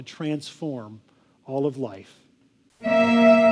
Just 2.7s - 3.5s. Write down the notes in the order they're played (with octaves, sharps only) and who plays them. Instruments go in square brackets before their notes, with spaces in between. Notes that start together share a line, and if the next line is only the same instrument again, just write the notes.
[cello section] A#3 E5